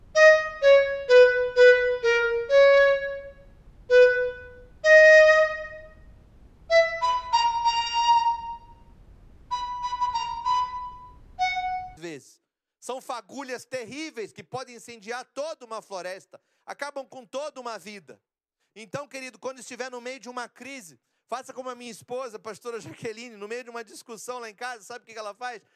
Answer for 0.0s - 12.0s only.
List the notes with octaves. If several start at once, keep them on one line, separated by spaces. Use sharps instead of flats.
D#5
C#5
B4
B4
A#4
C#5
B4
D#5
E5
B5
A#5
A#5
B5
B5
B5
A#5
B5
F#5